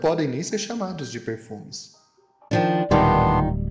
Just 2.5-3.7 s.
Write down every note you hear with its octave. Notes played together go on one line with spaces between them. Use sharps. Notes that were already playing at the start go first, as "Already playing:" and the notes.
D#3 F3 D4
D1 A#2 D#3 G3 B3 D4 D#4 C6